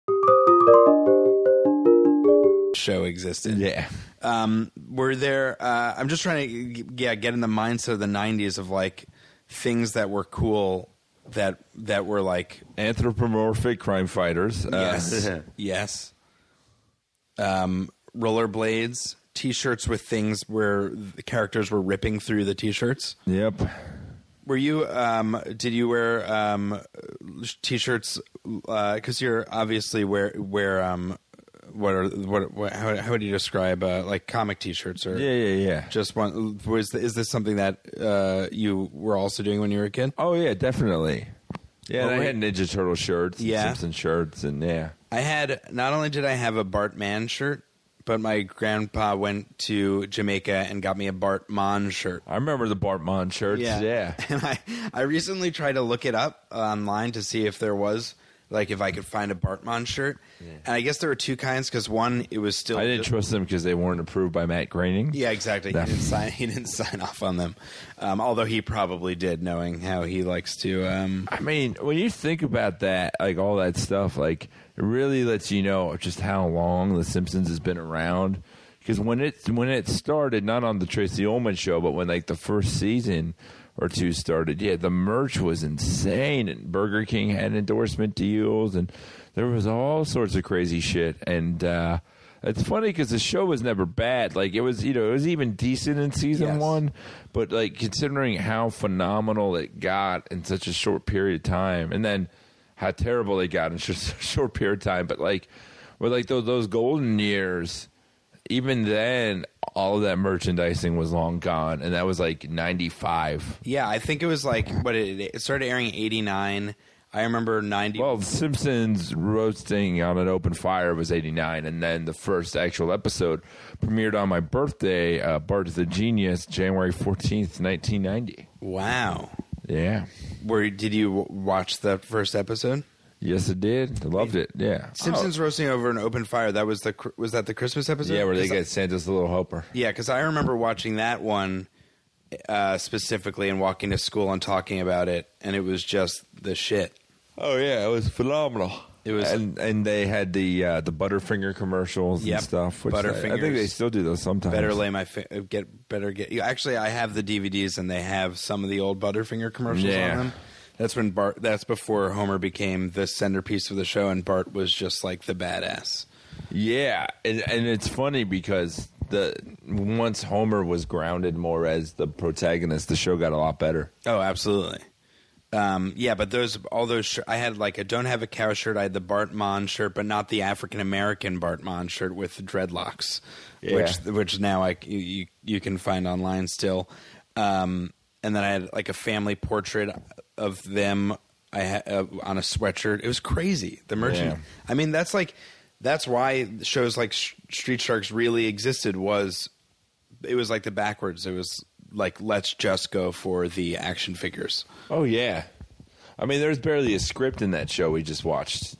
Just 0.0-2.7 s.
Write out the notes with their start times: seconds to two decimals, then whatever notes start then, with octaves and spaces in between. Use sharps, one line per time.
0.08 G4 D#6
0.23 D6
0.28 C5 D#6
0.47 F4 D#6
0.60 D6
0.67 A#4 D5
0.74 C6
0.86 D4 D#5
1.06 G4 C5
1.25 G4
1.46 C5
1.65 D4
1.85 F4 A#4
2.05 D4
2.24 G#4 D5
2.44 G4